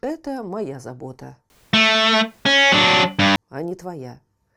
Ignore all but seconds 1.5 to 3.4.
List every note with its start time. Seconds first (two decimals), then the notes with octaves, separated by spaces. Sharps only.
1.74 A3
2.46 C#4
2.72 F#3 D4
3.19 G2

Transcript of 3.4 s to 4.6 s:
а не твоя.